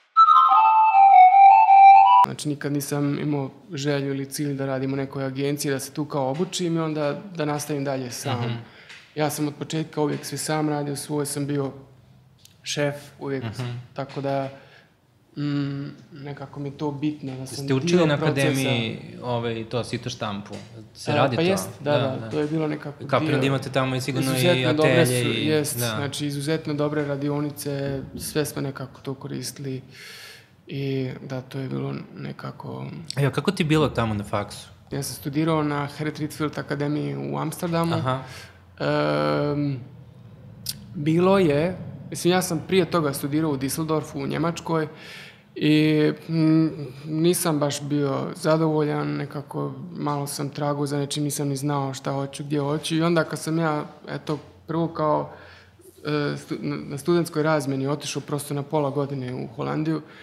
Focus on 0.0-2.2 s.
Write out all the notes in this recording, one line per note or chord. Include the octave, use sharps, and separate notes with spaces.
E6
D#6
C6
D#6
G5
A5
G5
F#5
G5
A5
G5
A5
B5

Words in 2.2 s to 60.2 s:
Znači nikad nisam imao želju ili cilj da radim u nekoj agenciji, da se tu kao obučim i onda da nastavim dalje sam. Mm -hmm. Ja sam od početka uvijek sve sam radio, svoj sam bio šef uvijek, mm -hmm. tako da mm, nekako mi je to bitno. Da sam Ste učili na akademiji ovaj, to sito štampu? Se radi pa to? Pa jest, da, da, da, da, to je bilo nekako Kapir da imate tamo i sigurno i atelje. Su, i, jest, da. znači izuzetno dobre radionice, sve smo nekako to koristili. I da, to je bilo nekako... Evo, kako ti bilo tamo na faksu? Ja sam studirao na Harriet Ritfield akademiji u Amsterdamu. Aha. Um, bilo je, mislim, ja sam prije toga studirao u Düsseldorfu u Njemačkoj i m, nisam baš bio zadovoljan, nekako malo sam tragu za nečim, nisam ni znao šta hoću, gdje hoću i onda kad sam ja, eto, prvo kao e, stu, na studentskoj razmeni otišao prosto na pola godine u Holandiju,